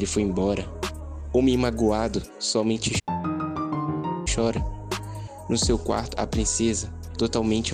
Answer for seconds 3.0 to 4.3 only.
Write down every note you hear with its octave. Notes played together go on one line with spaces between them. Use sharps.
F2 A5
D#3 D#6
D#3 D#6
D#3 D6
D3 C6
D#2
F3 A#5